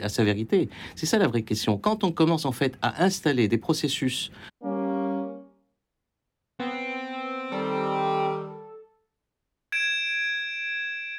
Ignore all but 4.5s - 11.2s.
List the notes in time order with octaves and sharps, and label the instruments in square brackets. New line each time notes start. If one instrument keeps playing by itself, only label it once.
[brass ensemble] G3 A#3 C#4
[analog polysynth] B3 [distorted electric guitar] C4
[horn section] D#3 G3 [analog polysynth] A4
[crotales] G#6 D7 E7